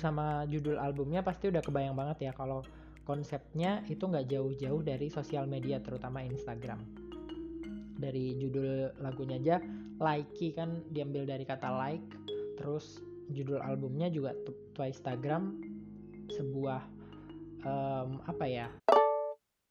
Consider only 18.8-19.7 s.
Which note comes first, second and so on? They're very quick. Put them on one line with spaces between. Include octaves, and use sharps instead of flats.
E5 D5 A4